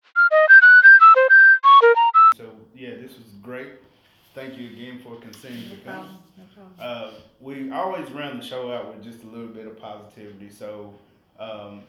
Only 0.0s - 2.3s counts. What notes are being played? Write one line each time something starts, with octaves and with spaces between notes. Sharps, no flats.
F6
D#5
G6
F#6
G6
E6
C5
G6
C#6
A#4
A#5
E6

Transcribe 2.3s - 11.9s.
So yeah, this was great. Thank you again for consenting to no come. problem. No problem. Uh, we always round the show out with just a little bit of positivity. So, um,